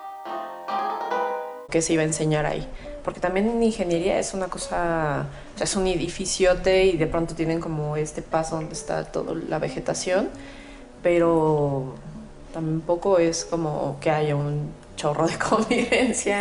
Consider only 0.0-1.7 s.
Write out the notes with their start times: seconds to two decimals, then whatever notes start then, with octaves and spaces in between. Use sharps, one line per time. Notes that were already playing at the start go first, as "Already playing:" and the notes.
Already playing: D#4 G4
0.25 F3 A3 C4 D#4
0.68 G#3 C4 D#4 G4
0.79 G#4
0.90 A4
1.01 A#4
1.11 G#3 C4 D#4 B4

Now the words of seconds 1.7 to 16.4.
qué se iba a enseñar ahí. Porque también en ingeniería es una cosa, o sea, es un edificiote y de pronto tienen como este paso donde está toda la vegetación, pero tampoco es como que haya un chorro de convivencia